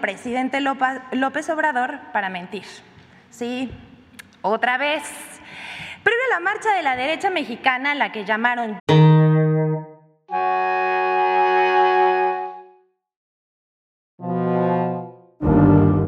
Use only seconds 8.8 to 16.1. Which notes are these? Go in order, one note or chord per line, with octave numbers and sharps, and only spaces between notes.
D#3
F#3 F#4 G#5
B2 F3
G1 D#2 D4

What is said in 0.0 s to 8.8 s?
presidente López Obrador para mentir. Sí, otra vez. Previo a la marcha de la derecha mexicana, la que llamaron